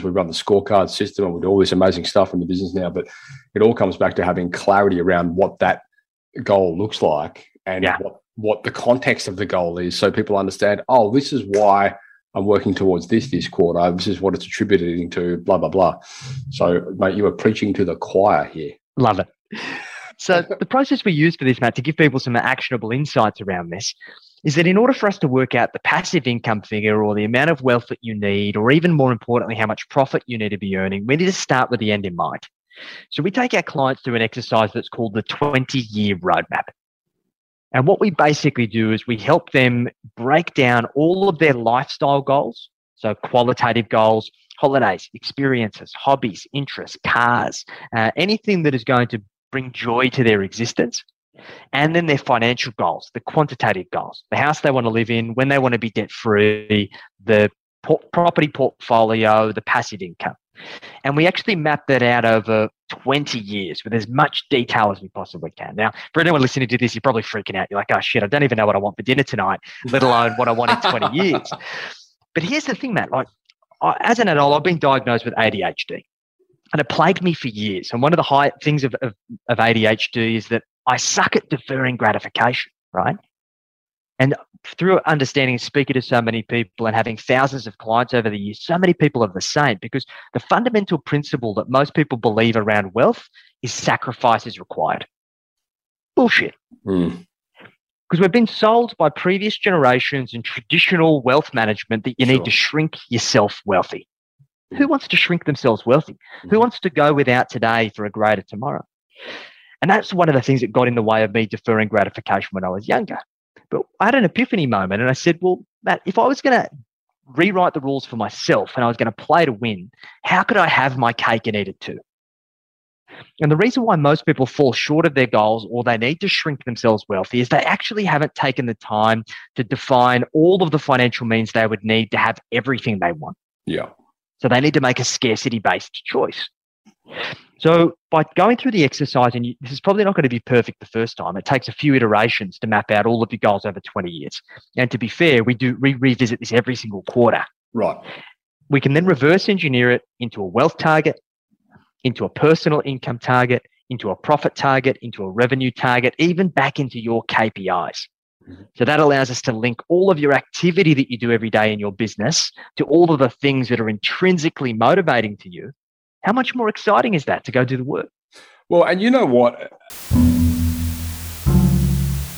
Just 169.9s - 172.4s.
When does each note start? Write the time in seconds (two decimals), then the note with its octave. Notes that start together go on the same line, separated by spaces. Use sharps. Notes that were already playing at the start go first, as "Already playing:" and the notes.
170.11 E1 F2 B3
171.46 C#2 F3 F#3